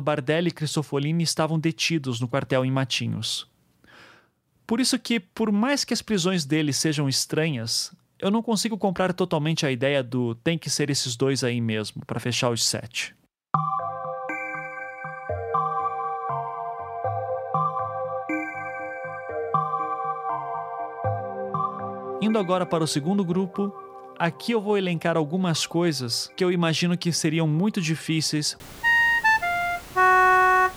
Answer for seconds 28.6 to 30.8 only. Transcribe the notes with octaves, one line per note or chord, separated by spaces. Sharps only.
A#5
A5
F5
F#4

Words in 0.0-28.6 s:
Bardelli e Cristofolini estavam detidos no quartel em Matinhos. Por isso que, por mais que as prisões deles sejam estranhas, eu não consigo comprar totalmente a ideia do tem que ser esses dois aí mesmo para fechar os sete. Indo agora para o segundo grupo, aqui eu vou elencar algumas coisas que eu imagino que seriam muito difíceis